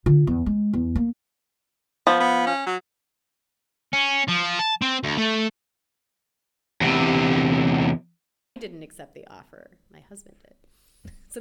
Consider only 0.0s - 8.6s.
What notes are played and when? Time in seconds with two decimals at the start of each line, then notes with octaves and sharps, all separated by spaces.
0.06 D3 F4
0.27 E2
0.46 G#3
0.73 E2
0.96 A#3
2.07 F3 B3
2.20 B3
2.47 C#4
2.67 F#3
3.93 C#4
4.28 F3
4.59 A5
4.82 C4
5.03 D2
5.17 A3
6.81 E2 C3